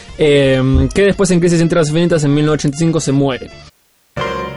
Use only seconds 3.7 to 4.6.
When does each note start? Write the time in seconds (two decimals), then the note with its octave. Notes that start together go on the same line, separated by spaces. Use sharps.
4.17 C#2 F#3 A#4 C5 D5 C6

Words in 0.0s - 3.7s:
Eh, que después en Crisis entre las Infinitas en 1985 se muere.